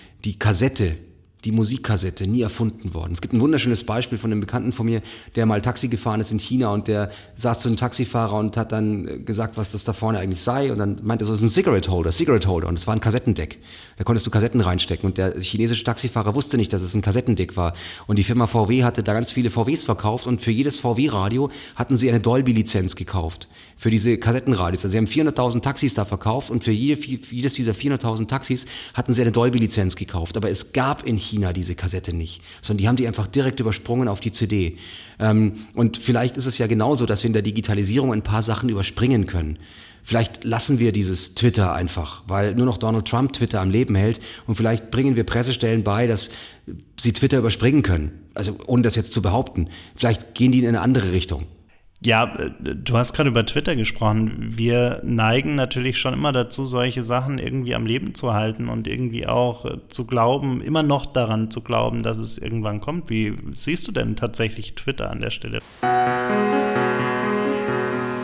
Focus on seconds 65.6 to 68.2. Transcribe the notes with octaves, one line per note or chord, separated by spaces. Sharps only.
B2 F#5
B2
G#3
C#4
B2
B2
G#3
C#4
B2
B2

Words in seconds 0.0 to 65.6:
die Kassette die Musikkassette nie erfunden worden. Es gibt ein wunderschönes Beispiel von einem Bekannten von mir, der mal Taxi gefahren ist in China und der saß zu einem Taxifahrer und hat dann äh, gesagt, was das da vorne eigentlich sei und dann meinte er so, es ist ein Cigarette Holder, Cigarette Holder und es war ein Kassettendeck. Da konntest du Kassetten reinstecken und der chinesische Taxifahrer wusste nicht, dass es ein Kassettendeck war und die Firma VW hatte da ganz viele VWs verkauft und für jedes VW-Radio hatten sie eine Dolby-Lizenz gekauft für diese Kassettenradios. Also sie haben 400.000 Taxis da verkauft und für, jede, für jedes dieser 400.000 Taxis hatten sie eine Dolby-Lizenz gekauft. Aber es gab in China diese Kassette nicht, sondern die haben die einfach direkt übersprungen auf die CD. Ähm, und vielleicht ist es ja genauso, dass wir in der Digitalisierung ein paar Sachen überspringen können. Vielleicht lassen wir dieses Twitter einfach, weil nur noch Donald Trump Twitter am Leben hält und vielleicht bringen wir Pressestellen bei, dass sie Twitter überspringen können. Also ohne das jetzt zu behaupten. Vielleicht gehen die in eine andere Richtung. Ja, äh, du hast gerade über Twitter gesprochen. Wir neigen natürlich schon immer dazu, solche Sachen irgendwie am Leben zu halten und irgendwie auch äh, zu glauben, immer noch daran zu glauben, dass es irgendwann kommt. Wie siehst du denn tatsächlich Twitter an der Stelle?